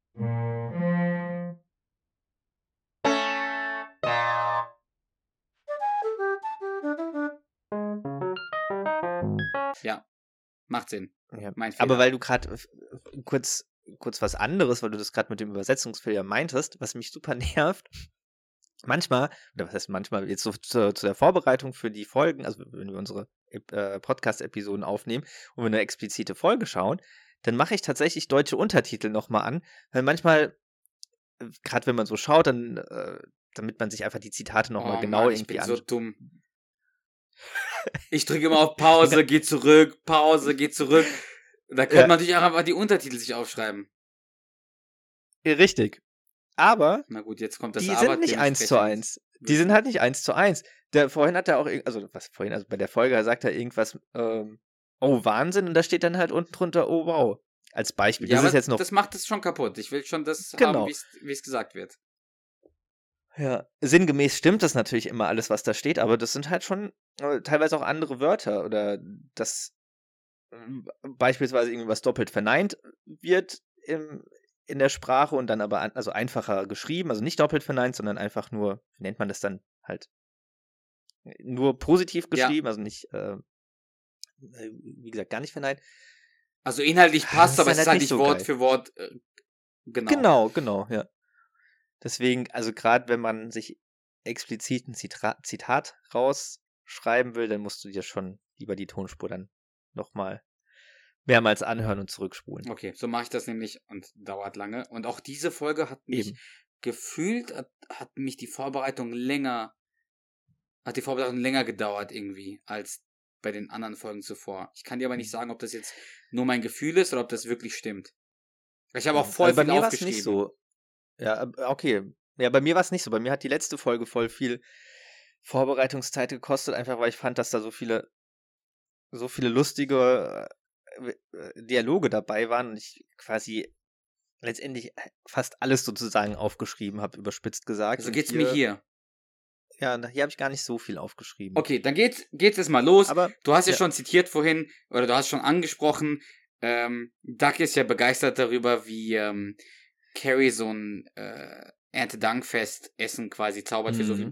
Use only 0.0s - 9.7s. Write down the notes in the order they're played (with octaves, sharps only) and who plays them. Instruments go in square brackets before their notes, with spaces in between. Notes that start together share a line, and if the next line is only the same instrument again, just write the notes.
[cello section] A#2
F3
[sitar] A3 C#4
A#2 D#5
[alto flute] D5
G#5
A4
G4
A5
G4
D4
E4
D4
[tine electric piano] G#3
C#3
F#3
F6
D#5
G3
D#4
F3
G#1
G#6
C#4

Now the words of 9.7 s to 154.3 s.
Ja, macht Sinn. Ja. Mein Fehler. Aber weil du gerade kurz kurz was anderes, weil du das gerade mit dem Übersetzungsfehler meintest, was mich super nervt. Manchmal, oder was heißt manchmal, jetzt so zu, zu der Vorbereitung für die Folgen, also wenn wir unsere äh, Podcast-Episoden aufnehmen und wir eine explizite Folge schauen, dann mache ich tatsächlich deutsche Untertitel nochmal an, weil manchmal, gerade wenn man so schaut, dann, äh, damit man sich einfach die Zitate nochmal Oh genau Mann, ich irgendwie bin an. so dumm. Ich drücke immer auf Pause, geh zurück, Pause, geh zurück. Da könnte Ja. man natürlich auch einfach die Untertitel sich aufschreiben. Richtig. Aber Na gut, jetzt kommt das die Aber sind nicht eins zu eins. Die sind halt nicht eins zu eins. Der vorhin hat er auch, also was vorhin, also bei der Folge sagt er irgendwas, ähm, oh Wahnsinn, und da steht dann halt unten drunter, oh wow. Als Beispiel. Ja, das aber ist jetzt noch. das macht es schon kaputt. Ich will schon das Genau. haben, wie es gesagt wird. Ja, sinngemäß stimmt das natürlich immer alles, was da steht, aber das sind halt schon äh, teilweise auch andere Wörter oder das ähm, beispielsweise irgendwie was doppelt verneint wird im, in der Sprache und dann aber an, also einfacher geschrieben, also nicht doppelt verneint, sondern einfach nur, wie nennt man das dann halt? Nur positiv Ja. geschrieben, also nicht, äh, wie gesagt, gar nicht verneint. Also inhaltlich passt, Das ist aber es ist halt nicht nicht so Wort geil. für Wort. Äh, genau. Genau, genau, ja. Deswegen, also gerade wenn man sich explizit ein Zitra Zitat rausschreiben will, dann musst du dir schon lieber die Tonspur dann nochmal mehrmals anhören und zurückspulen. Okay, so mache ich das nämlich und dauert lange. Und auch diese Folge hat mich Eben. gefühlt, hat, hat mich die Vorbereitung länger, hat die Vorbereitung länger gedauert irgendwie als bei den anderen Folgen zuvor. Ich kann dir aber nicht sagen, ob das jetzt nur mein Gefühl ist oder ob das wirklich stimmt. Ich habe auch voll also bei viel mir war es aufgeschrieben. nicht so. Ja, äh, okay. Ja, bei mir war es nicht so. Bei mir hat die letzte Folge voll viel Vorbereitungszeit gekostet, einfach weil ich fand, dass da so viele, so viele lustige äh, äh, Dialoge dabei waren und ich quasi letztendlich fast alles sozusagen aufgeschrieben habe, überspitzt gesagt. So geht's mir hier. Ja, hier habe ich gar nicht so viel aufgeschrieben. Okay, dann geht's, geht's jetzt mal los. Aber Du hast ja, Ja. schon zitiert vorhin, oder du hast schon angesprochen, Ähm, Duck ist ja begeistert darüber, wie ähm, Carrie so ein äh, Erntedankfest-Essen quasi zaubert für so viele Mhm.